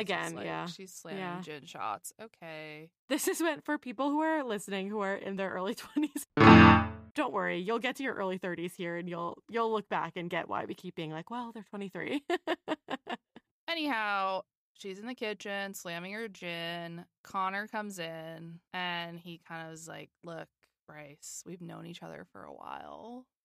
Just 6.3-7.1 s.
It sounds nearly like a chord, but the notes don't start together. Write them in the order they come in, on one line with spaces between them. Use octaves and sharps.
D3 A2 A3 F2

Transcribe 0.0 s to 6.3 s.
Again, like, yeah. She's slamming Yeah. gin shots. Okay. This is meant for people who are listening who are in their early 20s.